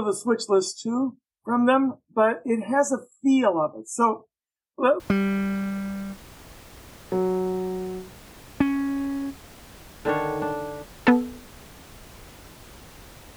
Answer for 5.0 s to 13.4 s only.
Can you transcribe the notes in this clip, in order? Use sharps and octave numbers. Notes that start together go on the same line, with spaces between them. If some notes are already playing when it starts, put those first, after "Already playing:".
G3
F#3
C#4
D3 D#3 D4 C#5
D4
B3 A4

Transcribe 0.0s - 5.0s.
of the switch lists too from them, but it has a feel of it. So let,